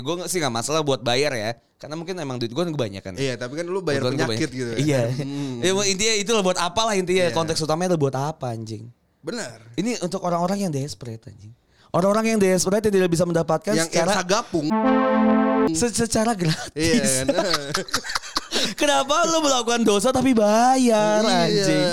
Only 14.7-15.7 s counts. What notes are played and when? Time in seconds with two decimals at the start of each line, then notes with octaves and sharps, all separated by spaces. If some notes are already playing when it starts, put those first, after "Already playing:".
Already playing: A3
14.83 C4
15.10 C4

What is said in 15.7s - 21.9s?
se- secara gratis. Iya kan? Kenapa lu melakukan dosa tapi bayar Iya, anjing?